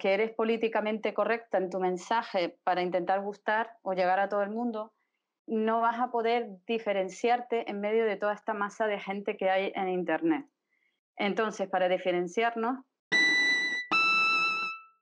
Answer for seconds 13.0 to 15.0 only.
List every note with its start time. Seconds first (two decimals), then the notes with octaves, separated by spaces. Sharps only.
13.12 B6
13.92 E6